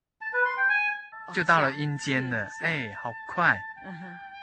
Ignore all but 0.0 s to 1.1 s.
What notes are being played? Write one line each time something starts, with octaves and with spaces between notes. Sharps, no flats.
A5
B4
C6
G5
G#5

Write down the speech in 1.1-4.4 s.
就到了阴间了。哎，好快。嗯哼。